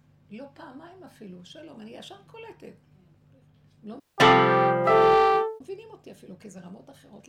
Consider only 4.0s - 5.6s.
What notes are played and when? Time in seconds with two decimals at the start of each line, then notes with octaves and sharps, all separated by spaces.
4.20 C3 F3 G3 C4 G4 A4 D6
4.87 G4 A4 E5